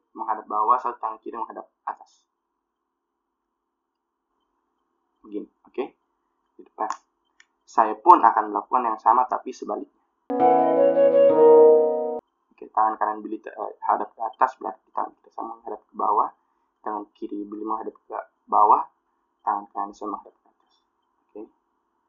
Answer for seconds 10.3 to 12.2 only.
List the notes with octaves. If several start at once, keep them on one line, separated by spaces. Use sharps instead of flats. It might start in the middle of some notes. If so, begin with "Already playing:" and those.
Already playing: B3 C#4
E3 F#5
D#5
C#5
C#5
C#5
D#3
D#5